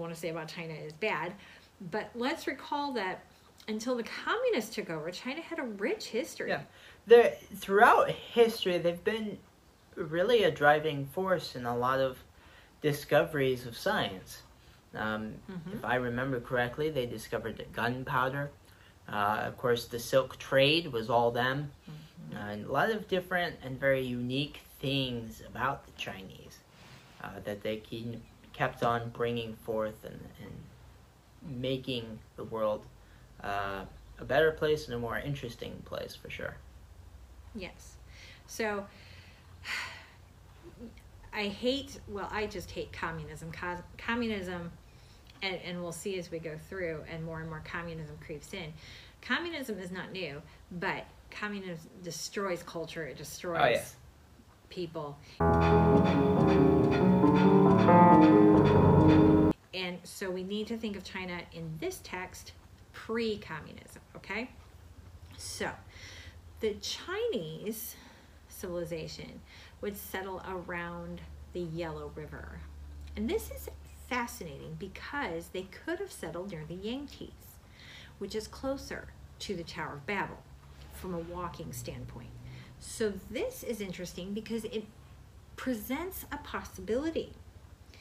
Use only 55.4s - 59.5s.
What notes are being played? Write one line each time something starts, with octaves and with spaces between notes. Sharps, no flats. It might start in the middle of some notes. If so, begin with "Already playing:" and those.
Already playing: E2
B2
G#3
F#2
C#3
D#2
C#3
B2
F#3
D3
G3
A2
F3
D#3
G#3
G1
F2
D#3
G#3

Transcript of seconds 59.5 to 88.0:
And so we need to think of China in this text pre communism, okay? So the Chinese civilization would settle around the Yellow River. And this is fascinating because they could have settled near the Yangtze, which is closer to the Tower of Babel from a walking standpoint. So this is interesting because it presents a possibility